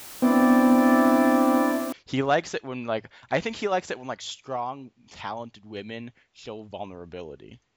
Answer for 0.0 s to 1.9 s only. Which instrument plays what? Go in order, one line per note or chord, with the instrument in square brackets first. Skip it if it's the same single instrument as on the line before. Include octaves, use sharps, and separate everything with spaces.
[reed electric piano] B3 [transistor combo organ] C4 [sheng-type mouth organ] D4 E4 D5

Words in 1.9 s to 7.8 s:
He likes it when like I think he likes it when like strong, talented women show vulnerability.